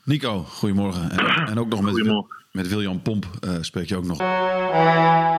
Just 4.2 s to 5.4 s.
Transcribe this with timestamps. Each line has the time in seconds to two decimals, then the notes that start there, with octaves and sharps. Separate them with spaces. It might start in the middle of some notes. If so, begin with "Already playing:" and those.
Already playing: F#3
4.71 E3